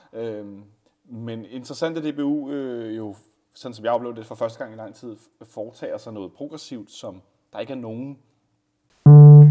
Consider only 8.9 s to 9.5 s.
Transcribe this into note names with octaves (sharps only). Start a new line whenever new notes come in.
D3